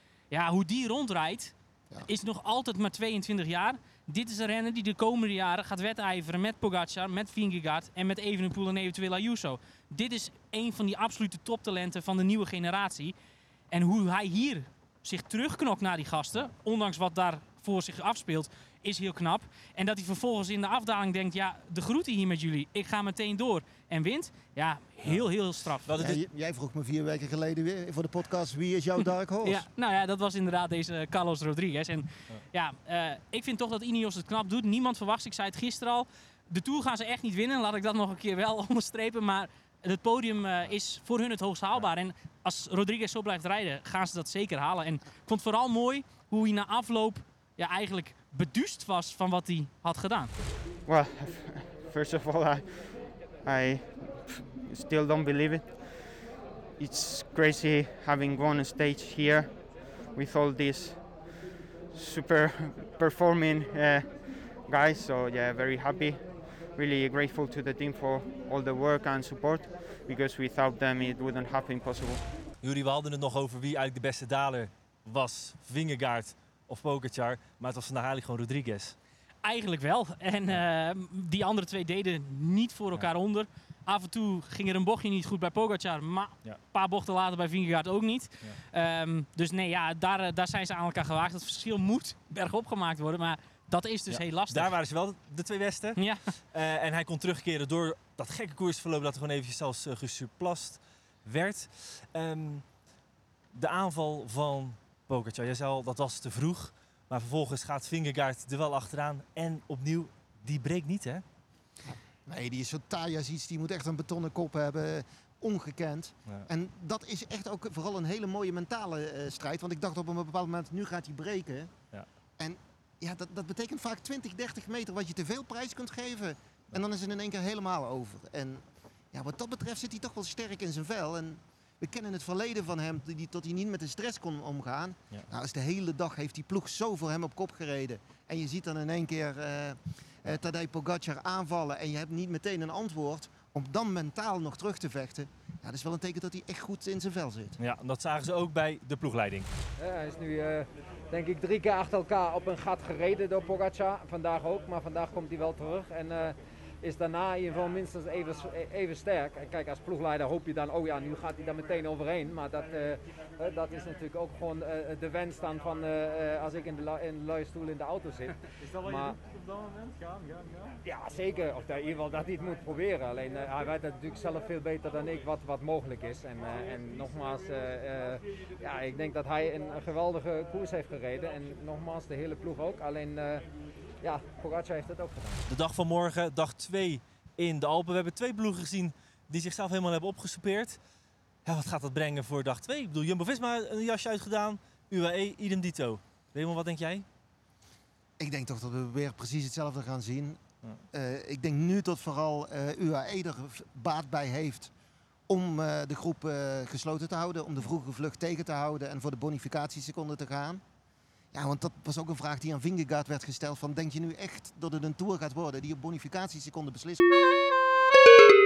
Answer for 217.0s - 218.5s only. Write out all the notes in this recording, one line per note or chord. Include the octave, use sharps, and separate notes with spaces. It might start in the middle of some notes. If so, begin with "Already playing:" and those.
Already playing: F4
C#5
C5
C#5
C5
C5 C#5
A#4
G#4
G4